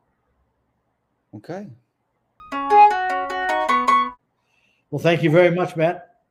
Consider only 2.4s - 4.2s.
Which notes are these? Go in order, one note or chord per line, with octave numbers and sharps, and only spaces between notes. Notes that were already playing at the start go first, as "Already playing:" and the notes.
Already playing: D#6
C#4
G#4
F#4
C#4
F#4
D#4 C#6
B3 C#6
B3 C#6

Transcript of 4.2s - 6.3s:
Well, thank you very much, Matt.